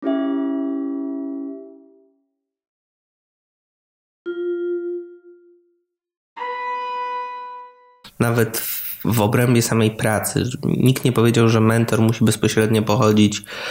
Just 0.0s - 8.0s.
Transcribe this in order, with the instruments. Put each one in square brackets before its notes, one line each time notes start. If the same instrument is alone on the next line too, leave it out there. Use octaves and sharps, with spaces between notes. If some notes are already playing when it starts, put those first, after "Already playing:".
[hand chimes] C#4 E4 G4 E5
[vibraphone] F4
[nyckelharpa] B4 B5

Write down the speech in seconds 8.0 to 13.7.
nawet w w obrębie samej pracy. Nikt nie powiedział, że mentor musi bezpośrednio pochodzić